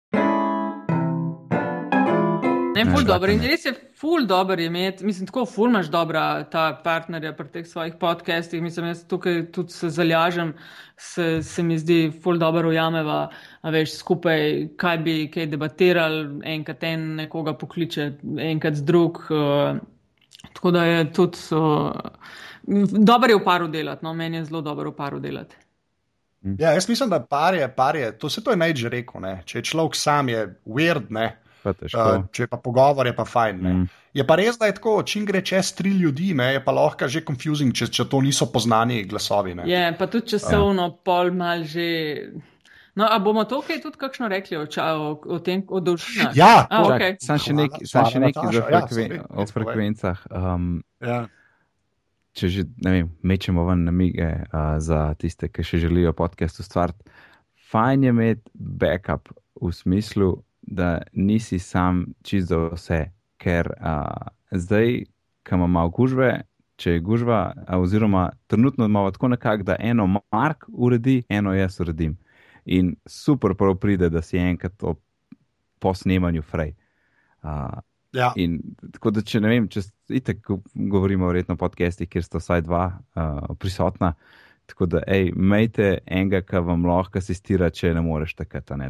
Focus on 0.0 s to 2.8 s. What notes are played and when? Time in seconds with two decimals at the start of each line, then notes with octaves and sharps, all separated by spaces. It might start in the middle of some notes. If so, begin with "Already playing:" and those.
0.14 G#3 A3 C#4 D4 E4
0.89 C3 E3
1.52 F3 A3 B3 D4
1.92 G3 C4 G#5
2.06 E3 G#3 C#4 E4 F4 D5
2.43 C4 F4 B4